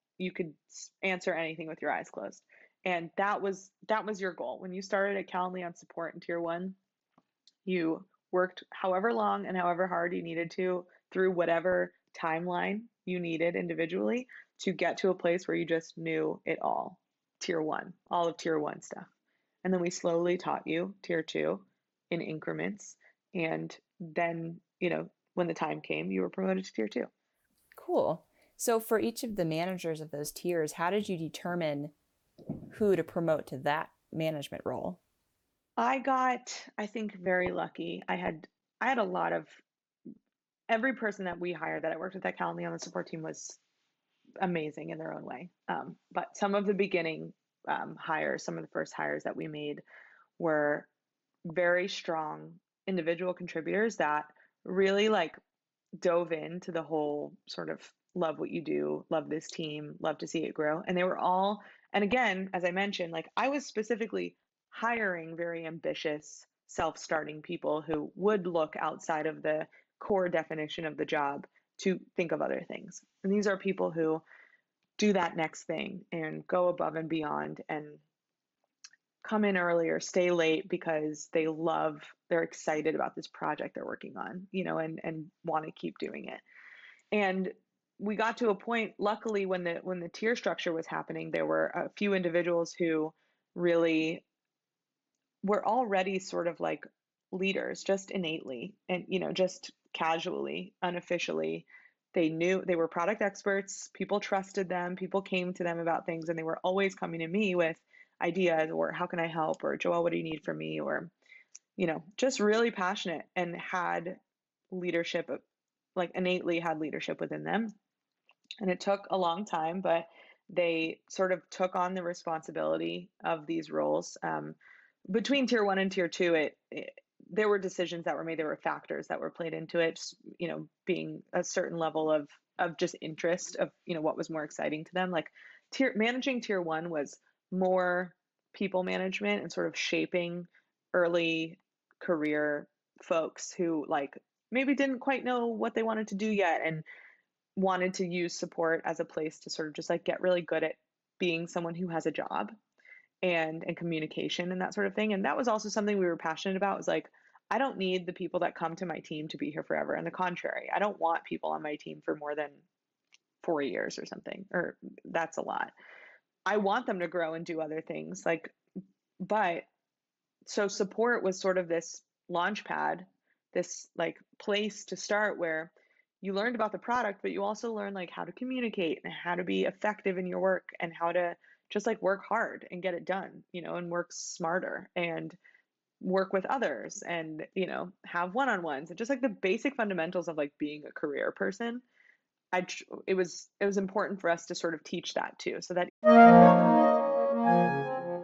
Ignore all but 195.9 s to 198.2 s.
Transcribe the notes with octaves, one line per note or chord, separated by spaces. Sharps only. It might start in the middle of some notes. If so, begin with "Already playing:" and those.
A#3 D#5
F5
F3 D#5
D#4 C#5
A#3
C#4 D#5
C#4
A#3
A#3
F3 G#5
C#3
C4
F3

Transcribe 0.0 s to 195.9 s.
you could answer anything with your eyes closed. And that was that was your goal. When you started at Calendly on support in tier 1, you worked however long and however hard you needed to through whatever timeline you needed individually to get to a place where you just knew it all. Tier 1, all of tier 1 stuff. And then we slowly taught you tier 2 in increments and then, you know, when the time came, you were promoted to tier 2. Cool. So, for each of the managers of those tiers, how did you determine who to promote to that management role? I got, I think, very lucky. I had, I had a lot of. Every person that we hired that I worked with at Calendly on the support team was amazing in their own way. Um, but some of the beginning um, hires, some of the first hires that we made, were very strong individual contributors that really like dove into the whole sort of love what you do, love this team, love to see it grow. And they were all, and again, as I mentioned, like I was specifically hiring very ambitious, self starting people who would look outside of the core definition of the job to think of other things. And these are people who do that next thing and go above and beyond and come in earlier, stay late because they love, they're excited about this project they're working on, you know, and and want to keep doing it. And we got to a point luckily when the when the tier structure was happening there were a few individuals who really were already sort of like leaders just innately and you know just casually unofficially. They knew they were product experts. People trusted them. People came to them about things and they were always coming to me with ideas or how can i help? or Joelle what do you need from me? or you know just really passionate and had leadership like innately had leadership within them and it took a long time but they sort of took on the responsibility of these roles um, between tier one and tier two, it, it, there were decisions that were made. There were factors that were played into it. You know, being a certain level of of just interest of you know what was more exciting to them. Like tier managing tier one was more people management and sort of shaping early career folks who like maybe didn't quite know what they wanted to do yet and wanted to use support as a place to sort of just like get really good at being someone who has a job and and communication and that sort of thing. And that was also something we were passionate about was like i don't need the people that come to my team to be here forever. And the contrary i don't want people on my team for more than four years or something or that's a lot. I want them to grow and do other things like but so support was sort of this launch pad this like place to start where you learned about the product but you also learned like how to communicate and how to be effective in your work and how to just like work hard and get it done, you know, and work smarter and work with others and, you know, have one on ones and just like the basic fundamentals of like being a career person. I, it was it was important for us to sort of teach that too so that